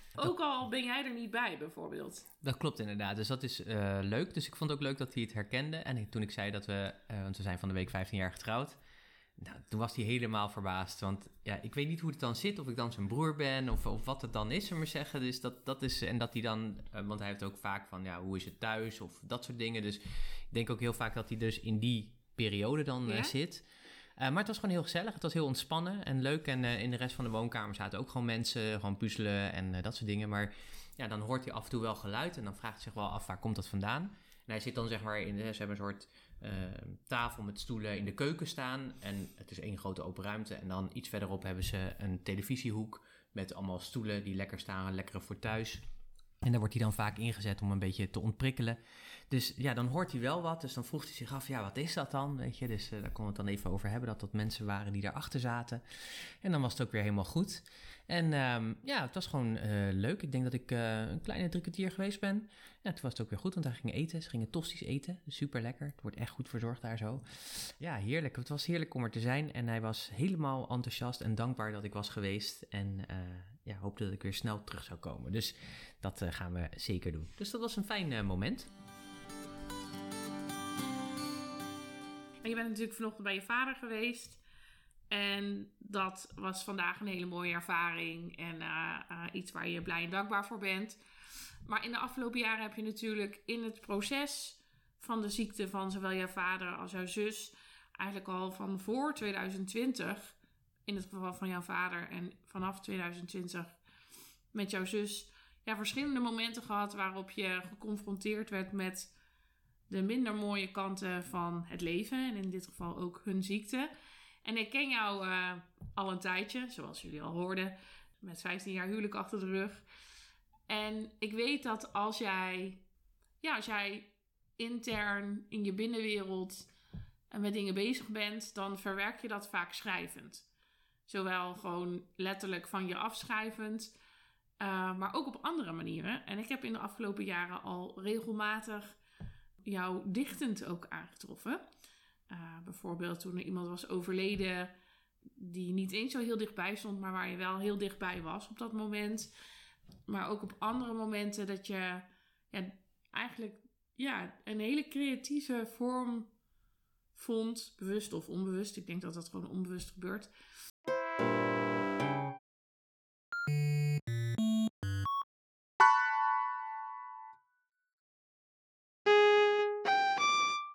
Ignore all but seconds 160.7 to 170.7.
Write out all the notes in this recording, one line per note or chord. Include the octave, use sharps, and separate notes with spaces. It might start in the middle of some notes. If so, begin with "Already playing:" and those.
E4 C5
G2 A#2
C#3 G5
F6
D3
A#2
A3
G2
C#6
A5 B5 C#6 F#6
G#4
G5
D6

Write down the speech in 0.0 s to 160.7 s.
Ook al ben jij er niet bij, bijvoorbeeld. Dat klopt inderdaad. Dus dat is uh, leuk. Dus ik vond het ook leuk dat hij het herkende. En toen ik zei dat we, uh, want we zijn van de week 15 jaar getrouwd. Nou, toen was hij helemaal verbaasd. Want ja, ik weet niet hoe het dan zit. Of ik dan zijn broer ben. Of, of wat het dan is, maar zeggen. Dus dat, dat is. En dat hij dan. Uh, want hij heeft ook vaak van. Ja, hoe is het thuis? Of dat soort dingen. Dus ik denk ook heel vaak dat hij dus in die periode dan ja? zit. Uh, maar het was gewoon heel gezellig. Het was heel ontspannen en leuk. En uh, in de rest van de woonkamer zaten ook gewoon mensen, gewoon puzzelen en uh, dat soort dingen. Maar ja, dan hoort hij af en toe wel geluid en dan vraagt hij zich wel af waar komt dat vandaan. Hij zit dan zeg maar in, ze hebben een soort tafel met stoelen in de keuken staan. En het is één grote open ruimte. En dan iets verderop hebben ze een televisiehoek met allemaal stoelen die lekker staan, lekkere voor thuis. En daar wordt hij dan vaak ingezet om een beetje te ontprikkelen. Dus ja, dan hoort hij wel wat. Dus dan vroeg hij zich af, ja, wat is dat dan? Weet je, dus uh, daar kon het dan even over hebben. Dat dat mensen waren die daarachter zaten. En dan was het ook weer helemaal goed. En um, ja, het was gewoon uh, leuk. Ik denk dat ik uh, een kleine drie kwartier geweest ben. Ja, toen was het ook weer goed, want hij ging eten. Ze gingen tosties eten. Super lekker. Het wordt echt goed verzorgd daar zo. Ja, heerlijk. Het was heerlijk om er te zijn. En hij was helemaal enthousiast en dankbaar dat ik was geweest. En ja, hoopte dat ik weer snel terug zou komen. Dus dat gaan we zeker doen. Dus dat was een fijn moment. Je bent natuurlijk vanochtend bij je vader geweest. En dat was vandaag een hele mooie ervaring. En uh, uh, iets waar je blij en dankbaar voor bent. Maar in de afgelopen jaren heb je natuurlijk in het proces van de ziekte van zowel jouw vader als jouw zus. Eigenlijk al van voor 2020. In het geval van jouw vader. En vanaf 2020 met jouw zus. Ja, verschillende momenten gehad waarop je geconfronteerd werd met de minder mooie kanten van het leven. En in dit geval ook hun ziekte. En ik ken jou uh, al een tijdje, zoals jullie al hoorden, met 15 jaar huwelijk achter de rug. En ik weet dat als jij, ja, als jij intern in je binnenwereld met dingen bezig bent, dan verwerk je dat vaak schrijvend. Zowel gewoon letterlijk van je afschrijvend, uh, maar ook op andere manieren. En ik heb in de afgelopen jaren al regelmatig jou dichtend ook aangetroffen. Uh, bijvoorbeeld toen er iemand was overleden die niet eens zo heel dichtbij stond, maar waar je wel heel dichtbij was op dat moment. Maar ook op andere momenten dat je ja, eigenlijk ja, een hele creatieve vorm vond, bewust of onbewust. Ik denk dat dat gewoon onbewust gebeurt.